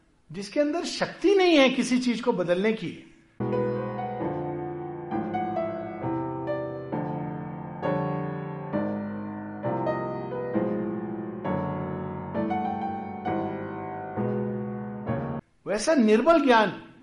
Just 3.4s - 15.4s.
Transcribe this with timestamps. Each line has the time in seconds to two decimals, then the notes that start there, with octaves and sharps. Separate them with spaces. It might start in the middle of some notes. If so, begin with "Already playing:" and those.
Already playing: C2 B2 G#3 B3
3.52 B4
3.76 C5
3.98 F#5
4.20 F2 D3 F3
5.11 A1 G#2 F3 G5
5.34 F#5
5.56 E5
6.01 E2 C3 E3
6.47 D5
6.92 F1 F2 D3
7.83 F2 D3 G3 C#5
8.73 G#1 G#2 D#3 D5
9.63 C2 C3 F3 A#3 D5
9.86 D#5
10.31 B4
10.54 B1 A2 F3 G#3 C5
11.44 F#1 F#2 D3 C#5
12.34 G2 E3 A3 D5
12.50 F#5
12.65 G5
12.81 G5
13.25 G#1 G#2 E3 G3 F#5
14.16 C#2 B2 G#3 B3
15.06 F1 D#2 C#3 C#5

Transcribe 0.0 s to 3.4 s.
जिसके अंदर शक्ति नहीं है किसी चीज़ को बदलने की,